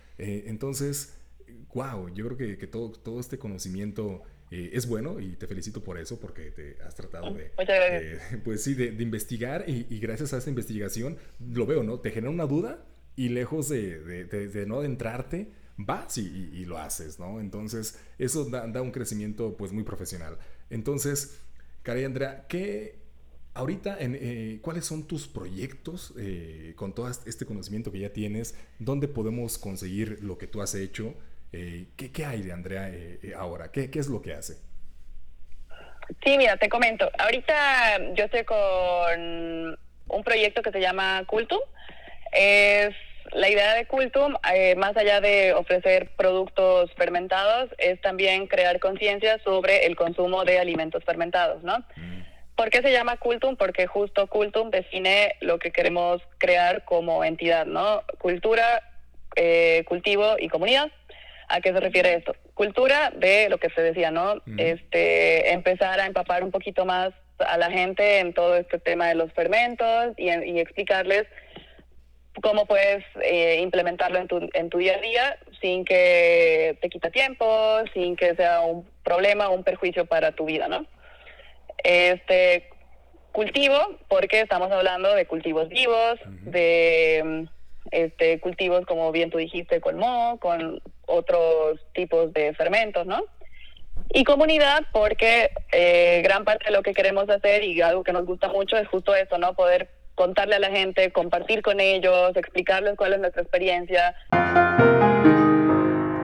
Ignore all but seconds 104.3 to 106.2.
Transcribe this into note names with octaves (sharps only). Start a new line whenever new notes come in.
F2 F4 F5
F4 F5
C3 A#3 A#4
G#3 G#4
D#3 G#3 D#4
G#1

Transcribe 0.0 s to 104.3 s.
entonces wow, yo creo que, que todo, todo este conocimiento eh, es bueno y te felicito por eso, porque te has tratado de, pues sí, de, investigar y, gracias a esta investigación, lo veo, ¿no? Te genera una duda y lejos de, de no adentrarte, vas y, y, lo haces, ¿no? Entonces, eso da, da, un crecimiento pues muy profesional. Entonces, Caray Andrea, ¿qué... Ahorita, en, eh, ¿cuáles son tus proyectos eh, con todo este conocimiento que ya tienes? ¿Dónde podemos conseguir lo que tú has hecho? Eh, ¿qué, hay de Andrea eh, eh, ahora? ¿Qué, es lo que hace? Sí, mira, te comento. Ahorita yo estoy con un proyecto que se llama Cultum. Es la idea de Cultum, más allá de ofrecer productos fermentados, es también crear conciencia sobre el consumo de alimentos fermentados, ¿no? Mm. ¿Por qué se llama Cultum? Porque justo Cultum define lo que queremos crear como entidad, ¿no? Cultura, cultivo y comunidad. ¿A qué se refiere esto? Cultura de lo que se decía, ¿no? Este, empezar a empapar un poquito más a la gente en todo este tema de los fermentos y, explicarles cómo puedes eh, implementarlo en tu, en tu día a día sin que te quita tiempo, sin que sea un problema o un perjuicio para tu vida, ¿no? Este cultivo, porque estamos hablando de cultivos vivos, de este, cultivos, como bien tú dijiste, con moho, con otros tipos de fermentos, ¿no? Y comunidad, porque eh, gran parte de lo que queremos hacer y algo que nos gusta mucho es justo eso, ¿no? Poder contarle a la gente, compartir con ellos, explicarles cuál es nuestra experiencia,